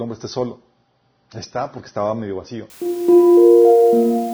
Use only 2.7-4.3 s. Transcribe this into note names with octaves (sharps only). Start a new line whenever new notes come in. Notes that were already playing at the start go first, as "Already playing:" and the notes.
F4
F4
A#4
F5
A#3